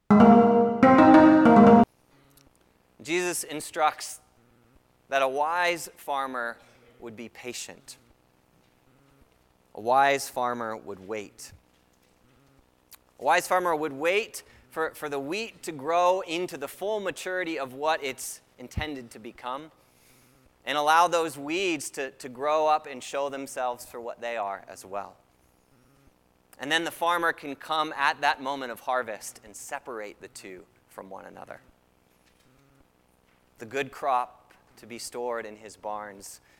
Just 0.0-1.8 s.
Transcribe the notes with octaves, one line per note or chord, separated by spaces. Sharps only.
G#3
A#3
C4
D#4
D#4
A#3
G#3
A#3